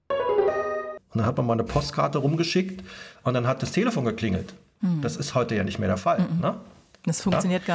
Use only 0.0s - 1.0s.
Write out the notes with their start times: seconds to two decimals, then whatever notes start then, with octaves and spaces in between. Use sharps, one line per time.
0.10 C#5
0.20 B4
0.29 G#4
0.38 G4
0.48 D#5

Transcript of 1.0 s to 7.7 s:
Und dann hat man mal eine Postkarte rumgeschickt und dann hat das Telefon geklingelt. Mhm. Das ist heute ja nicht mehr der Fall. Mhm. Ne? Das funktioniert ja?